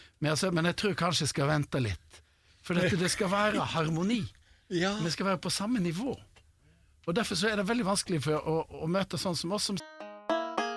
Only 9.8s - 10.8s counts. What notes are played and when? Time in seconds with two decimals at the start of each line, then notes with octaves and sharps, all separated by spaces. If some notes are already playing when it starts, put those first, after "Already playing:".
Already playing: D#4
10.00 G#3
10.29 A#3 E4
10.58 A#3 G#4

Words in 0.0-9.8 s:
med å si Men jeg tror kanskje jeg skal vente litt. For dette, det skal være harmoni. Ja. Vi skal være på samme nivå. Og Derfor så er det veldig vanskelig for å, å møte sånn som oss, som